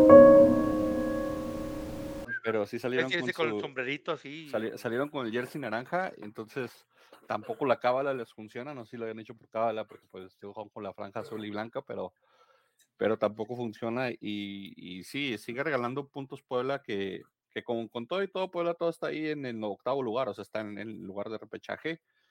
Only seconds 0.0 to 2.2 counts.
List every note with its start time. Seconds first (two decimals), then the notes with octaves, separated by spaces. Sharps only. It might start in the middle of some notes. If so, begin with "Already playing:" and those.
Already playing: D#4 C5
0.09 C#5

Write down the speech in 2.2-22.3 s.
Pero sí salieron con, con el sombrerito así. salieron con el jersey naranja, entonces tampoco la cábala les funciona, no sé si lo habían hecho por cábala, porque pues juegan con la franja azul y blanca, pero, pero tampoco funciona. Y, y sí, sigue regalando puntos Puebla que, que con, con, todo y todo, Puebla todo está ahí en el octavo lugar, o sea, está en el lugar de repechaje.